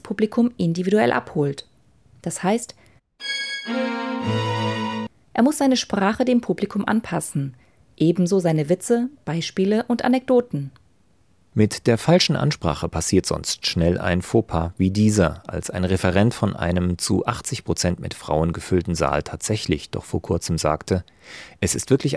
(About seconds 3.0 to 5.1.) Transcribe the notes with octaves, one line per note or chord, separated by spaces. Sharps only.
G#6 C#7
A#3 C4
A2 B4 A#5